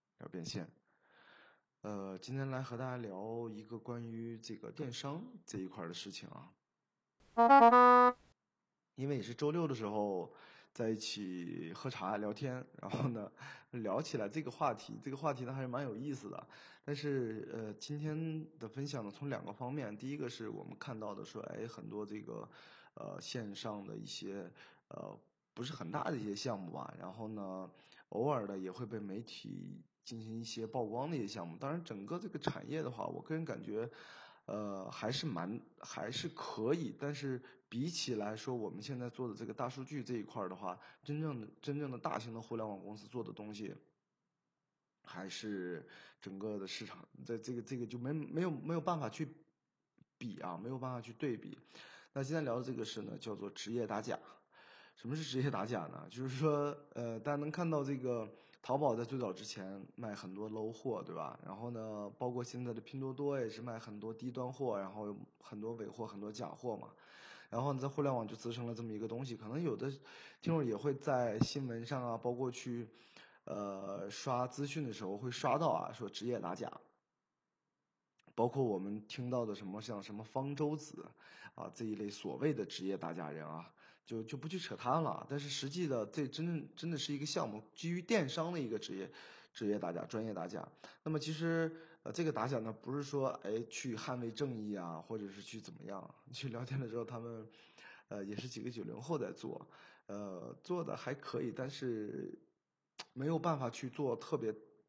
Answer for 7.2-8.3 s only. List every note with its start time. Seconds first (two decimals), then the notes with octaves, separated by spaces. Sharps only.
7.38 A#3
7.49 C#4
7.60 A#3
7.71 B3